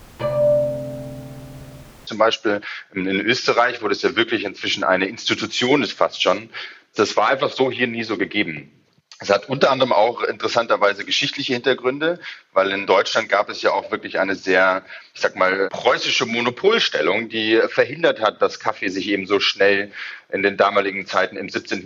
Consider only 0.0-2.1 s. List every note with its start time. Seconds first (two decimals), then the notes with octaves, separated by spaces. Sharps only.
0.19 D2 C3 D5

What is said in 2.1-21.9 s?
zum Beispiel in Österreich, wo das ja wirklich inzwischen eine Institution ist fast schon, das war einfach so hier nie so gegeben. Es hat unter anderem auch interessanterweise geschichtliche Hintergründe, weil in Deutschland gab es ja auch wirklich eine sehr, ich sag mal, preußische Monopolstellung, die verhindert hat, dass Kaffee sich eben so schnell in den damaligen Zeiten im 17.